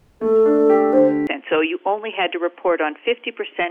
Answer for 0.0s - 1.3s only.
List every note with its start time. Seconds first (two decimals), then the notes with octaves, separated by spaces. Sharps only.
0.21 A3 A4
0.46 D4
0.70 G4
0.93 D3 C5